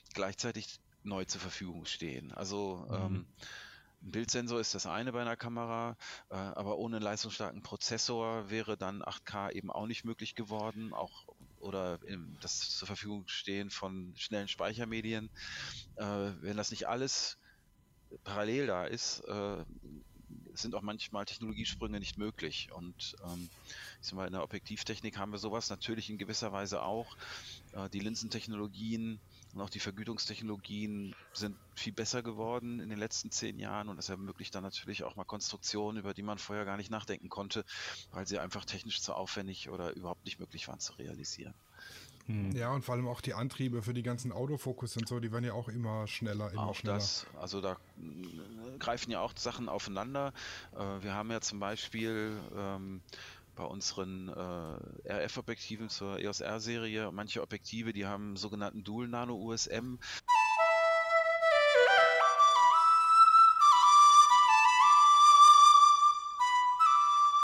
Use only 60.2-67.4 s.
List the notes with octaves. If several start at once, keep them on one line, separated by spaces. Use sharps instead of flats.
B5
A5
E5
E5
D5
B4
G5
E5
D6
D6
B5
E6
D6
B5
D6
B5
A5
B5
D6
B5
E6
D6